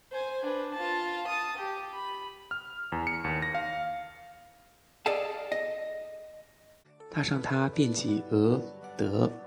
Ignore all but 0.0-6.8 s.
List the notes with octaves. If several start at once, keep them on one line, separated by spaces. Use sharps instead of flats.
C5 G#5
D4 B4
F4 A5
A5 D#6
G4
B5
F6
E2
C#7
D#2
A#6
F5
G#4 A4 D5 D#5 F5 A5
D#5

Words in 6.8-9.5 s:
踏上她遍及俄、德、